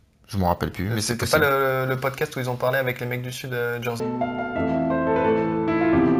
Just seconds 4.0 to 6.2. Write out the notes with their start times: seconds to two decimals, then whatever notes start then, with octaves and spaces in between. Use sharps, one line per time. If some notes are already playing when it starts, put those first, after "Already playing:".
Already playing: B2 A3 A4
4.21 F5
4.38 F5
4.55 F2 E3 A3 E5
4.90 C5
5.07 A4
5.16 B4
5.24 A2 E3 A3 A4
5.68 E4
5.81 F4
5.93 E2 C3 F3 G4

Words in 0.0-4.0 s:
Je m'en rappelle plus, mais c'est C'était pas le, le podcast où ils ont parlé avec les mecs du sud, euh,